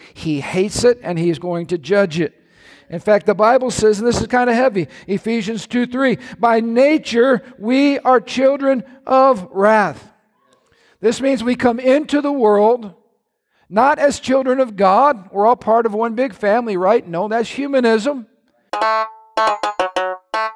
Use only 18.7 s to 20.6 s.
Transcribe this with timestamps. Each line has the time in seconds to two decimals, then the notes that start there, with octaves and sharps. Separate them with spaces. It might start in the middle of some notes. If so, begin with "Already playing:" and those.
18.73 G#3
18.81 A3
19.37 A3
19.47 G#3
19.63 G#3
19.79 F#3
19.96 F#3
20.34 A3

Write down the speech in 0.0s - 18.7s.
He hates it and he is going to judge it. In fact, the Bible says, and this is kind of heavy Ephesians 2 3, by nature we are children of wrath. This means we come into the world not as children of God. We're all part of one big family, right? No, that's humanism.